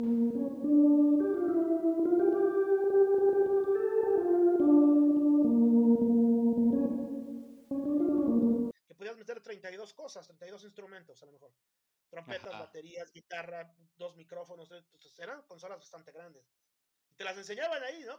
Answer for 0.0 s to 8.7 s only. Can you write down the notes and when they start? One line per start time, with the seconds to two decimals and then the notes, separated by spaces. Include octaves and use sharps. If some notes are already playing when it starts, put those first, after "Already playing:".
Already playing: A#3
0.35 C#4
0.64 D4
1.20 G4
1.34 F4
1.48 E4
2.05 F4
2.19 G4
2.33 G4
2.90 G4
3.18 G4
3.33 G4
3.46 G4
3.64 G4
3.75 A4
4.03 G4
4.17 F4
4.60 D4
5.17 D4
5.44 A#3
6.02 A#3
6.57 A#3
6.73 C#4
7.71 C#4
7.85 D4
8.00 F4
8.08 D4
8.18 C#4
8.28 A#3
8.43 A#3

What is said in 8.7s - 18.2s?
Que podías meter 32 cosas, 32 instrumentos a lo mejor. Trompetas, baterías, guitarra, dos micrófonos, entonces eran consolas bastante grandes. Y te las enseñaban ahí, ¿no?